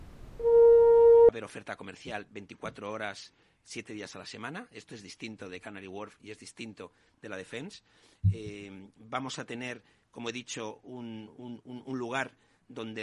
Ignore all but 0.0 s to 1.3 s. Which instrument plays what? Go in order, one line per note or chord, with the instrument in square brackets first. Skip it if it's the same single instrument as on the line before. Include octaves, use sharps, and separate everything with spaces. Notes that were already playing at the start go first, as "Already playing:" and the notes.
[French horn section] A#4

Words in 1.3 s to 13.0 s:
a haber oferta comercial 24 horas siete días a la semana. Esto es distinto de Canary Wharf y es distinto de la Defense. Eh, vamos a tener, como he dicho, un, lugar donde